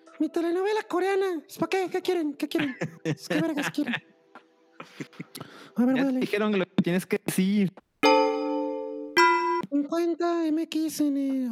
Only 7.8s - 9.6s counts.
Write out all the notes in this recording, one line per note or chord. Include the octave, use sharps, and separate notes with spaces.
D4 A4 C5 A5
F4 B5 F6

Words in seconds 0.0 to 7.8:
mi telenovela coreana. ¿Es para qué? ¿Qué quieren? ¿Qué quieren? Es que vergas quieren. A ver, Ya te vale. dijeron lo que tienes que decir.